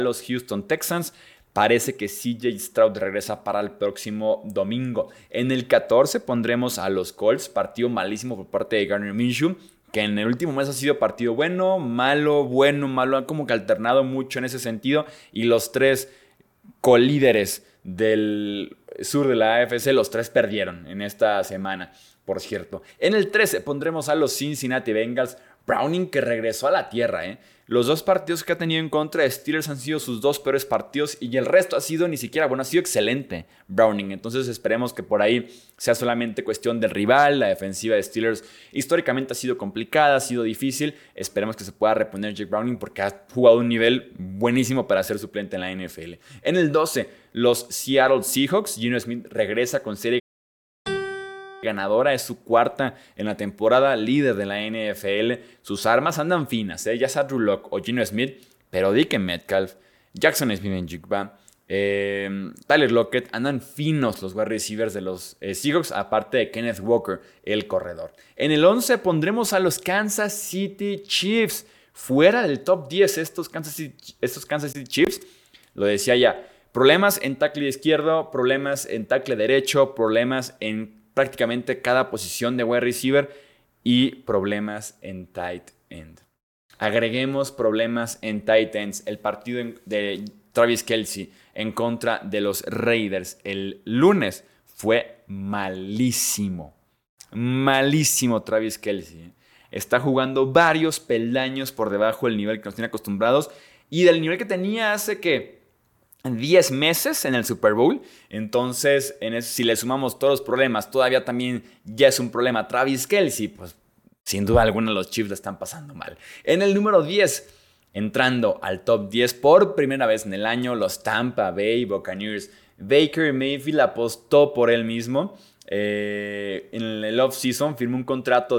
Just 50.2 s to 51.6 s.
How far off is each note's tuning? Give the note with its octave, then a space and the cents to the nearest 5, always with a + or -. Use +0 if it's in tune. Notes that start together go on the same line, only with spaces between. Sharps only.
G4 -20